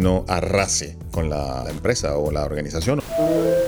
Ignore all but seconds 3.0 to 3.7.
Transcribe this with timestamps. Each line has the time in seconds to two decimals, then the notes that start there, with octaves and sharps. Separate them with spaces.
3.09 E5
3.18 D#3
3.26 E3 D#5
3.36 A4
3.43 C5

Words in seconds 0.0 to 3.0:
no arrase con la empresa o la organización